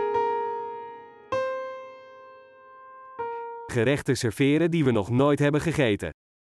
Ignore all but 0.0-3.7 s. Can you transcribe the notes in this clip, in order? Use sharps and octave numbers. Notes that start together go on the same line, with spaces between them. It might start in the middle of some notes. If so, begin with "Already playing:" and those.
Already playing: G#4 A#4
A#4
C5
A#4